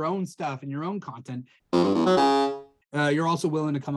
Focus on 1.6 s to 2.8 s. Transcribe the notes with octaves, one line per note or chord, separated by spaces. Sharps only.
F2
G2
E2
F#3
C#3